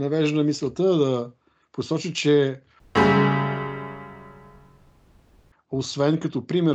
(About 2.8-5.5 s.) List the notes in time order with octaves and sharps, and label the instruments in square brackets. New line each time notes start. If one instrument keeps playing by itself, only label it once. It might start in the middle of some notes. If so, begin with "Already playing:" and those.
[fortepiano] F#2 C#3 G3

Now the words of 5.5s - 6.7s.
освен като пример